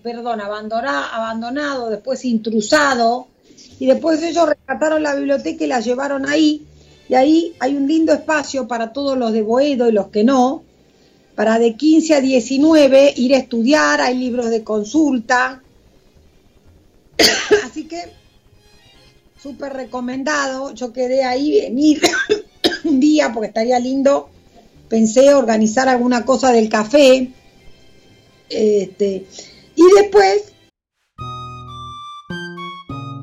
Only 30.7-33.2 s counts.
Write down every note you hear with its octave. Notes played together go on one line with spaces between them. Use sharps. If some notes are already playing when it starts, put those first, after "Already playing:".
E1 B2 D#6
D6
F3 G6
C#6
A#2 C#3 C#4 D#6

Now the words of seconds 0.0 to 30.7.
perdón, abandonado, abandonado, después intrusado, y después ellos rescataron la biblioteca y la llevaron ahí, y ahí hay un lindo espacio para todos los de Boedo y los que no, para de 15 a 19 ir a estudiar, hay libros de consulta, así que súper recomendado, yo quedé ahí venir un día porque estaría lindo, pensé organizar alguna cosa del café, este, y después